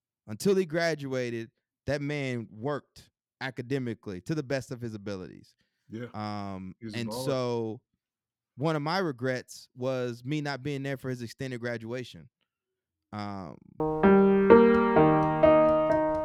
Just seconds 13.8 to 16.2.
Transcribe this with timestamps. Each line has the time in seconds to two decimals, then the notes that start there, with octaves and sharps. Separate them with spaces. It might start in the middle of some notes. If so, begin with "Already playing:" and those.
Already playing: D#3
14.03 G3
14.50 A#3
14.96 D#3
15.43 D#4
15.90 D#4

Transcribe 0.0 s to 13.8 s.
until he graduated, that man worked academically to the best of his abilities. Yeah, Um, and so one of my regrets was me not being there for his extended graduation. Um,